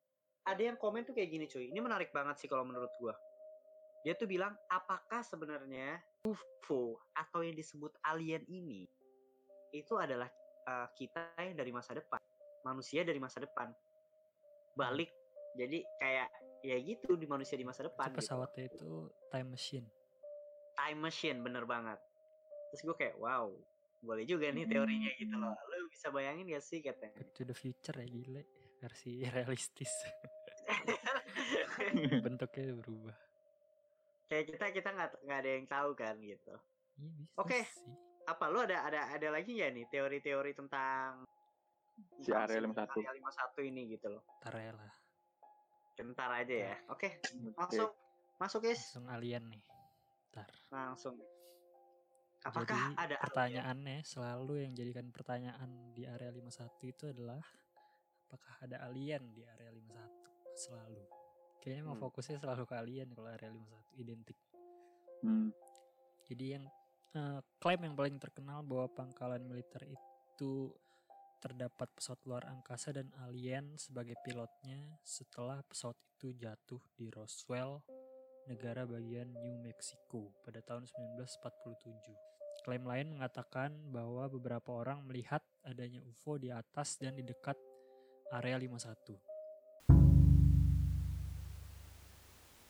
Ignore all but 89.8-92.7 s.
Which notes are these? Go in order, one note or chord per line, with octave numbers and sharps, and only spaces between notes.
C2 F#2 C#3 E3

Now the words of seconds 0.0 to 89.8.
ada yang komen tuh kayak gini cuy ini menarik banget sih kalau menurut gue dia tuh bilang apakah sebenarnya UFO atau yang disebut alien ini itu adalah uh, kita yang dari masa depan manusia dari masa depan balik jadi kayak ya gitu di manusia di masa depan Itu gitu. pesawatnya itu time machine. time machine bener banget terus gue kayak wow boleh juga nih teorinya gitu loh lu bisa bayangin gak sih katanya Back to the future ya gile. Versi realistis. Bentuknya berubah. Kayak kita kita nggak nggak ada yang tahu kan gitu Iya bisa Oke. sih. apa lu ada ada ada lagi ya nih teori-teori tentang Si area 51. area 51 ini gitu loh Ntar ya lah. Bentar aja ya oke Oke. langsung masuk guys Langsung alien nih. Ntar. langsung apakah Jadi ada pertanyaannya selalu yang jadikan pertanyaan di area 51 itu adalah apakah ada alien di area 51 selalu. Kayaknya mau Hmm. fokusnya selalu ke alien kalau area 51 identik. Hmm. Jadi yang eh, klaim yang paling terkenal bahwa pangkalan militer itu terdapat pesawat luar angkasa dan alien sebagai pilotnya setelah pesawat itu jatuh di Roswell, negara bagian New Mexico pada tahun 1947. Klaim lain mengatakan bahwa beberapa orang melihat adanya UFO di atas dan di dekat area 51.